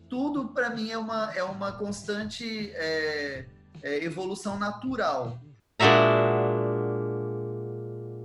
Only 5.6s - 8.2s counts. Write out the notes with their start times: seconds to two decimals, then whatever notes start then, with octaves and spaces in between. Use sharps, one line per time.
5.80 A#2 G#3 D4 F#4 E5 A#5